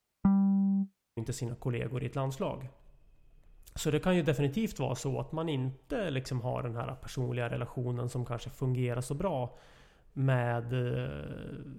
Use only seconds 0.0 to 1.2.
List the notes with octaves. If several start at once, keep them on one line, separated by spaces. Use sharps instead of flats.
G3